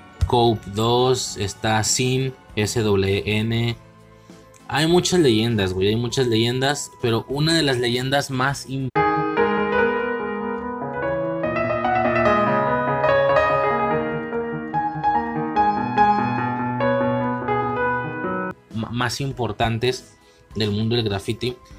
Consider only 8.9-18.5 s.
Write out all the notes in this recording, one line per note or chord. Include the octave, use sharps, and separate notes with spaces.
D#3 G#4
D#3
G#3 A#4
G#3
B4
B3 A#4
B3
G#3
B3
B3
C#3
B4
E3 C#5
E3
A#2 D#5
E5
A#2
D#5
A#2 F#5
E5
A#2 D#5
E5
G#3 D#5
C#3
B3
C#3
D#5
C#3 C#5
C#3 C#5
D#5
C#3
G#4
A#3
G#4
D#3 A#4
D#3
A#3 A#4
D#3
D#3 G#5
D#3
G#5
A#3 A#5
D#3
G#3 G#5
B2
G#3 G#5
B2
B2
B2
B3 C#5
B2
B3
B2
G#4
B2
B4
B3
D#3
F#3